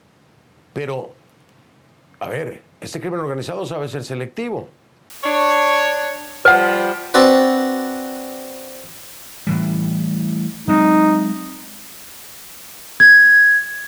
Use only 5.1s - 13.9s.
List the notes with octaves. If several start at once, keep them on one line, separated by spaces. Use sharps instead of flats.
D4 C#5
F3 G3 C5 F#5
C4 D4 F#4 B4
A2 E3 G3
F#3 G#3 C4 D#4
G#6